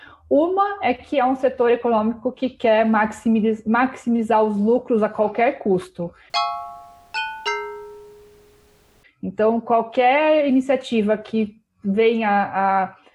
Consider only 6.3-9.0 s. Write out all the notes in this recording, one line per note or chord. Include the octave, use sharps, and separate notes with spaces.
F5 G#5 C#6 E6
A5 F#6 D#7 G7
G#4 A#5 E6 G6 C7